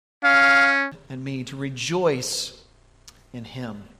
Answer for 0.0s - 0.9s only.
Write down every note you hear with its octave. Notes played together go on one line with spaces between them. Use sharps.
C#4 F5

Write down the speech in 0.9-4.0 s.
and me to rejoice in him